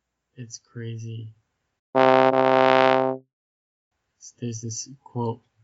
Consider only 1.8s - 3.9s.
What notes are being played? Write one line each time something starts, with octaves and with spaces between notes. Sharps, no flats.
C3
C3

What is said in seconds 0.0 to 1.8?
it's crazy.